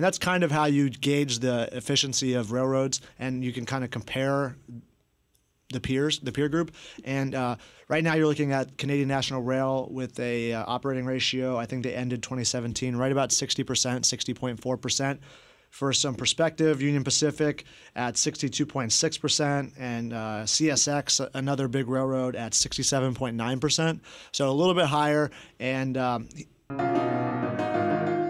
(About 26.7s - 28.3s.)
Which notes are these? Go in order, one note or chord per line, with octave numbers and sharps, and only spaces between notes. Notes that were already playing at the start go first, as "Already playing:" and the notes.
Already playing: C#3
B1 F4
B2 D#4
B2
B1
G#1 D#4
G#2 D#4
G#1 F4
D#3 D#4
F4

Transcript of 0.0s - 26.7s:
that's kind of how you gauge the efficiency of railroads and you can kind of compare the peers, the peer group, and uh, right now you're looking at Canadian National Rail with a uh, operating ratio. I think they ended 2017 right about 60 percent, 60.4 percent. For some perspective, Union Pacific at 62.6%, and uh, CSX, another big railroad, at 67.9%. So a little bit higher. And um,